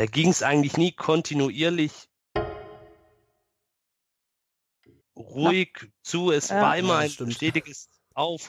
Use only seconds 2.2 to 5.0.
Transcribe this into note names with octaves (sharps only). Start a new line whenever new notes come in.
G#4 D#5 F5 F#5 C6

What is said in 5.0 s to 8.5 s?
ruhig ja. zu. Es ja, war immer ein stetiges Auf